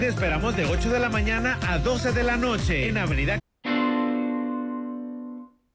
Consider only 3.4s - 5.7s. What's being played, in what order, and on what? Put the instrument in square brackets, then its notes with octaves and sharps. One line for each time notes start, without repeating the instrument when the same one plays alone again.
[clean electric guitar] B3 D4 F4 F#4 A4 C5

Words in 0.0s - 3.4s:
Te esperamos de 8 de la mañana a 12 de la noche en Avenida